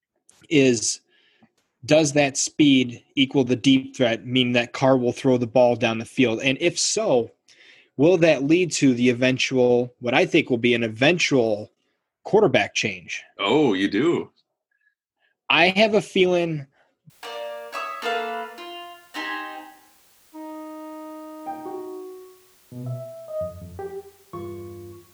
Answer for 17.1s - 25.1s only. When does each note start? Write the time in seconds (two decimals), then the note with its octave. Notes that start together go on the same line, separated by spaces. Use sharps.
17.23 A#3 D5
17.72 C#5 E5 C#6 D#6
18.02 A#3 A4 B4 F5
18.58 F4
19.14 C4 D#4 G4 G#5
20.34 D#4
21.46 G5
21.65 F#4
22.72 B2
22.86 E5
23.28 D#5
23.41 F2
23.61 F2
23.79 G4
24.33 E2 G2 F4 C#6